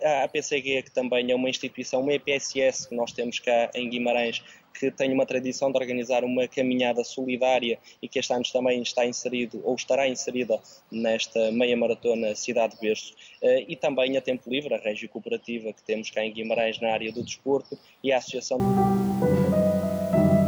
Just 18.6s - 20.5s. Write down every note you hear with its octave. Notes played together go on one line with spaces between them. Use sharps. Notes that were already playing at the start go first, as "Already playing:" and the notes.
Already playing: C2 B2 G3 G4
G4
F#2 D#3 G3 B4
C5
D#5
E5
F#2 D#3 G3 E5